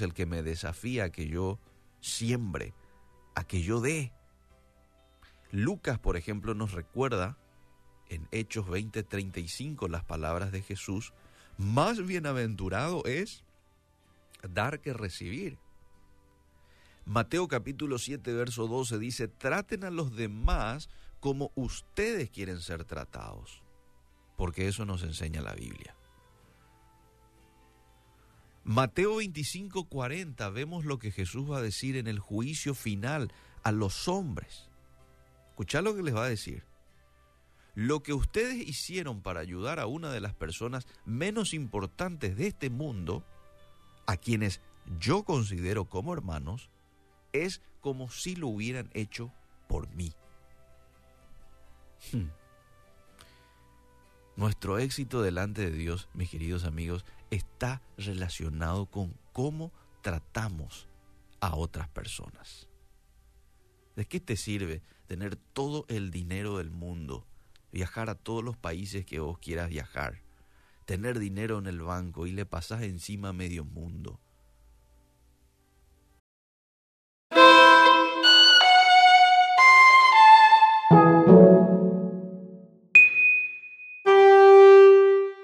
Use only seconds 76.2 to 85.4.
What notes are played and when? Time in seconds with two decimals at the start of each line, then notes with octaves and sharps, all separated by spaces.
77.32 E4 C5
78.24 F#6
78.63 F#5
79.58 C6
80.15 A5
80.91 E3 G#4
81.27 F3 F#3 A3
82.95 D#7
84.06 G4